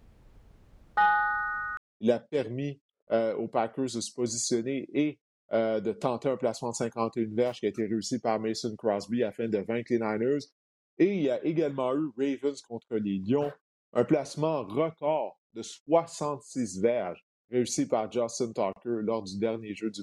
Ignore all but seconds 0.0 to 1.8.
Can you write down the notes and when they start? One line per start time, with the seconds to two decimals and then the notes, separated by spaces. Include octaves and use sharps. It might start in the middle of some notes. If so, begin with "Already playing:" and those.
0.97 G#5 D#6 F#6 A#6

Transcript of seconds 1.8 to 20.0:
Il a permis aux Packers de se positionner et de tenter un placement de 51 verges qui a été réussi par Mason Crosby afin de vaincre les Niners. Et il y a également eu Ravens contre les Lions un placement record de 66 verges réussi par Justin Tucker lors du dernier jeu du